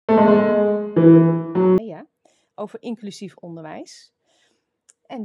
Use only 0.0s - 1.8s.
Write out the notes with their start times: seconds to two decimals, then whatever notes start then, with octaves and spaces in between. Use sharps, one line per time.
0.09 A3
0.17 G#3
0.28 G#3
0.96 E3
1.55 F#3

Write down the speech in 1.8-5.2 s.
ja. Over inclusief onderwijs. En